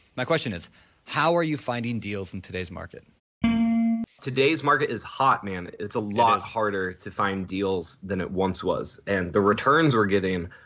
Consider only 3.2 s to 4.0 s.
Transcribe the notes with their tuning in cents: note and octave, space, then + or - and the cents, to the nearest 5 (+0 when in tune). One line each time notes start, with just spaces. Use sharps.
A#3 -30